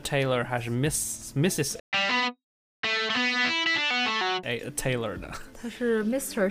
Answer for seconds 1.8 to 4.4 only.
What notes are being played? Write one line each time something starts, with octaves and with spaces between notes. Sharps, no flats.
G3
B3
A3
A3
B3
E4
E4
D4
B3
A3
F#3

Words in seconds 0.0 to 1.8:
Taylor 还是 Miss Mrs.